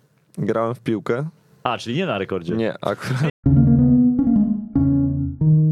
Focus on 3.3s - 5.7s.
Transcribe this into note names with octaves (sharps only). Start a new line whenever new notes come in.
D#2 C#3 C#4
A#3
A#3
B3
C#4
A#3
G#3
E2 C#3 C#4
D#3